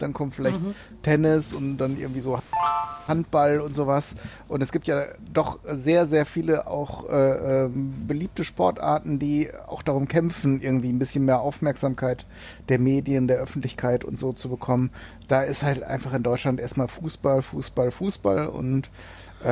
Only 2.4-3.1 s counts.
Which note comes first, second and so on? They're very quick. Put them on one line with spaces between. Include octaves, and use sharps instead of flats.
A5 F5 C6 D6 E6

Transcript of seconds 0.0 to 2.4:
dann kommt vielleicht mhm. Tennis und dann irgendwie so